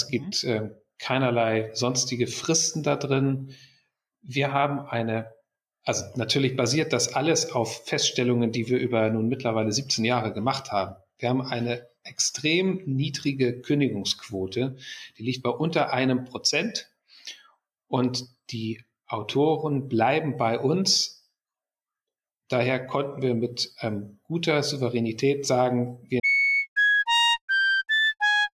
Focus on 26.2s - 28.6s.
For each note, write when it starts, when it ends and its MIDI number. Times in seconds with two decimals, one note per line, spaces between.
26.24 26.60 97
26.77 27.01 92
27.07 27.33 82
27.49 27.80 91
27.89 28.10 93
28.21 28.44 80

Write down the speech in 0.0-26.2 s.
mhm. gibt äh, keinerlei sonstige Fristen da drin. Wir haben eine, also natürlich basiert das alles auf Feststellungen, die wir über nun mittlerweile 17 Jahre gemacht haben. Wir haben eine extrem niedrige Kündigungsquote. Die liegt bei unter einem Prozent. Und die Autoren bleiben bei uns Daher konnten wir mit ähm, guter Souveränität sagen, wir